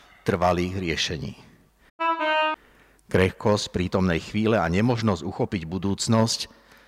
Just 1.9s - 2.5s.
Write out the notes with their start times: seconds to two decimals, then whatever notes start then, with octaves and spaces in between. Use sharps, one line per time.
2.00 E4
2.20 D#4